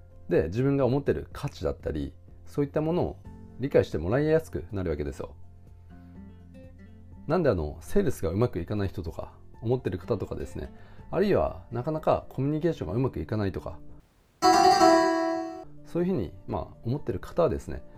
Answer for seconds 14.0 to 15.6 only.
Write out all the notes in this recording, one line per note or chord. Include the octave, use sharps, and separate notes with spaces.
E4 F#4
F4 G4
F#4
G4
E4 F#4